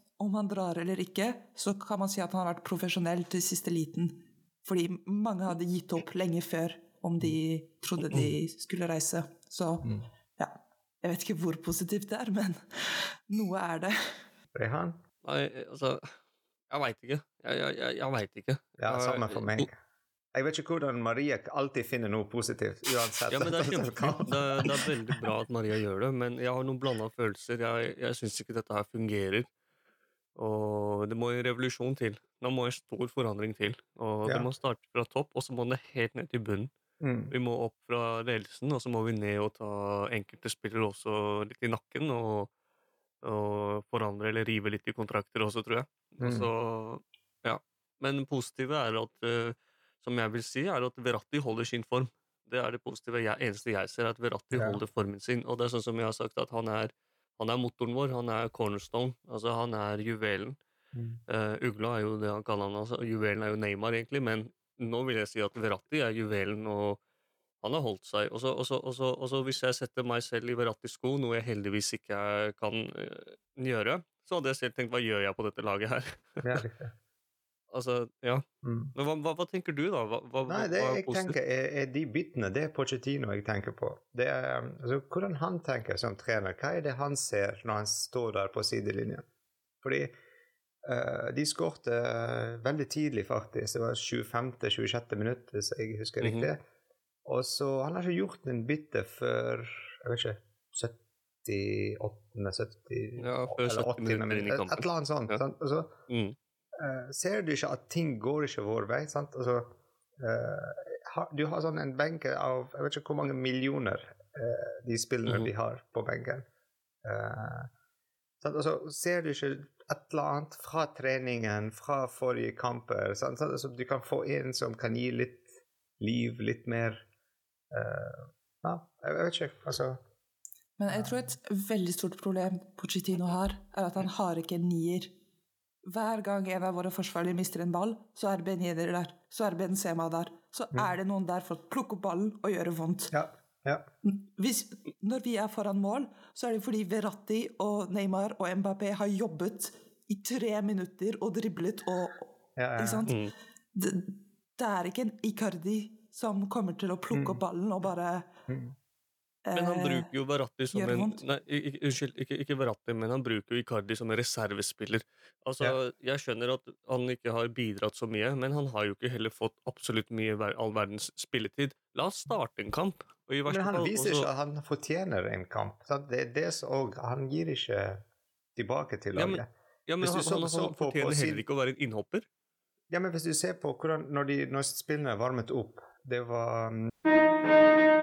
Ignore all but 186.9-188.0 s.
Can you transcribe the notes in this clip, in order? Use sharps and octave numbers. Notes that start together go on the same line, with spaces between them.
D#4
D#4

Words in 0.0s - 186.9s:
om han drar eller ikke, så kan man si at han har vært profesjonell til siste liten. Fordi mange hadde gitt opp lenge før om de trodde de skulle reise. Så ja, jeg vet ikke hvor positivt det er, men noe er det. Rehan? Nei, altså Jeg veit ikke. Jeg, jeg, jeg, veit ikke. Ja, samme for meg. Jeg vet ikke hvordan Maria alltid finner noe positivt, uansett. Ja, men Det er kjempefint. Det, er- det er veldig bra at Maria gjør det, men jeg har noen blanda følelser. Jeg, jeg syns ikke dette her fungerer. Og det må en revolusjon til. Det må en stor forandring til. Og Ja. Det må starte fra topp, og så må det helt ned til bunnen. Mm. Vi må opp fra ledelsen, og så må vi ned og ta enkelte spillere også litt i nakken. Og, og forandre eller rive litt i kontrakter også, tror jeg. Og Mm. så, ja. Men det positive er at, eh, som jeg vil si, er at Verratti holder sin form. Det er det positive. Jeg, eneste jeg ser, er at Verratti Ja. holder formen sin. Og det er sånn som jeg har sagt, at han er, han er motoren vår. Han er cornerstone. Altså, han er juvelen. Mm. Uh, Ugla er jo det han kaller han. Altså, juvelen er jo Neymar, egentlig, men nå vil jeg si at Verratti er juvelen, og han har holdt seg. Og så- hvis jeg setter meg selv i Verrattis sko, noe jeg heldigvis ikke kan eh, gjøre, så hadde jeg selv tenkt hva gjør jeg på dette laget her? Ja, riktig. altså, ja. Mm. Men hva, hva, hva tenker du, da? Hva, hva, Nei, det jeg tenker er, er de bitene, det er Pochettino jeg tenker på. Det er, altså, hvordan han tenker som trener, hva er det han ser når han står der på sidelinjen? Fordi de skårte eh, veldig tidlig, faktisk. Det var 25.-26. minutt, hvis jeg husker Mhm. riktig. Og så Han har ikke gjort en bytte før jeg vet ikke 78. 70 Ja, før eller 70 minutter inn i. Et, kampen. et eller annet sånt. Ja. sant? Og så Mm. uh, ser du ikke at ting går ikke vår vei? sant? Altså, eh, ha- du har sånn en benke av jeg vet ikke hvor mange millioner uh, de spillerne -hmm. de har på benken. Uh, sant? Altså, ser du ikke et eller annet fra treningen, fra forrige kamper? sånn, sånn, som du kan få inn, som kan gi litt liv, litt mer uh, Ja, jeg vet ikke. Altså Men jeg tror et veldig stort problem Pochettino har, er at han har ikke en nier. Hver gang en av våre forsvarere mister en ball, så er Ben Yedder der, så er Ben Sema der. Så er det noen der for å plukke opp ballen og gjøre vondt. Ja. Ja. Hvis, når vi er foran mål, så er det fordi Verratti og Neymar og Mbappé har jobbet i tre minutter og driblet og ja, ja. Ikke sant? Mm. Det, det er ikke en Icardi som kommer til å plukke opp ballen og bare Men han eh, bruker jo Verratti som en? Nei, unnskyld, ikke, ikke Verratti, men han bruker jo Icardi som en reservespiller. Altså, Jeg skjønner at han ikke har bidratt så mye, men han har jo ikke heller fått absolutt mye all verdens spilletid. La oss starte en kamp. Og i Men han fall viser også- ikke at han fortjener en kamp. Det er det som òg Han gir ikke tilbake til Ja, laget. men- Ja, men han, så- han, han på fortjener heller ikke å være en innhopper. Ja, men hvis du ser på hvordan Når, de, når spillene varmet opp det var,